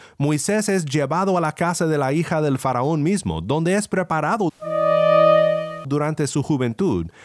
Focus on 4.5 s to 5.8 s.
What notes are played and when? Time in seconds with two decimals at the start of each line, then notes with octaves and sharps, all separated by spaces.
4.63 E3 D5 D#5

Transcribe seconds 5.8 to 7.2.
durante su juventud